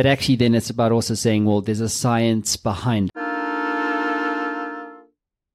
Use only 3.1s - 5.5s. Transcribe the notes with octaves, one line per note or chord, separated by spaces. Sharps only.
A#3 D4 D#4 F4 A4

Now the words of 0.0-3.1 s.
actually then it's about also saying, well, there's a science behind